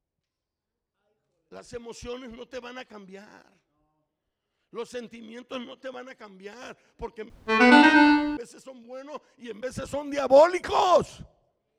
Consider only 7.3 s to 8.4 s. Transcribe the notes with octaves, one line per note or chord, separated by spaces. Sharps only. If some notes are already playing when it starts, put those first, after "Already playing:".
A3
B3
D4
D#4
D4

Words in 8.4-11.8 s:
veces son buenos y en veces son diabólicos.